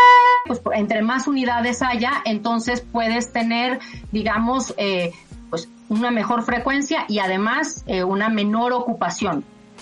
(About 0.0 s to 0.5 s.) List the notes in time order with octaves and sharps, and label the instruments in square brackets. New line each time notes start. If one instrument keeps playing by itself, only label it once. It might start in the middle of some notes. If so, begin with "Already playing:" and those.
Already playing: [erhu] B4